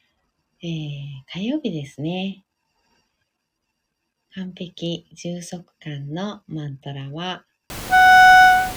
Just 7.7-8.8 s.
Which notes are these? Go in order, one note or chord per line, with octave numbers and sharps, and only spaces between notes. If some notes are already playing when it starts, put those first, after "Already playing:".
F#5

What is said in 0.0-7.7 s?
えー、火曜日ですね。完璧充足感のマントラは